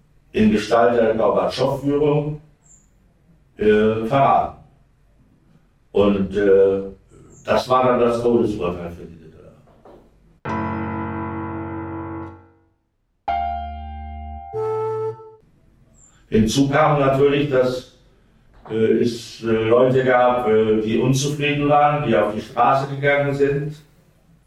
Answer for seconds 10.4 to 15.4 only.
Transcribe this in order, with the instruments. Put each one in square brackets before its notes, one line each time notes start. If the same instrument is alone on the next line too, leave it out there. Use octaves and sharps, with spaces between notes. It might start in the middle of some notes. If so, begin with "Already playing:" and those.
[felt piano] F#1 A2 B5
[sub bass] D2 [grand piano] F5 G5
[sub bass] A#2 [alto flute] A4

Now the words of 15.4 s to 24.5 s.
Hinzu kam natürlich, dass es Leute gab, die unzufrieden waren, die auf die Straße gegangen sind.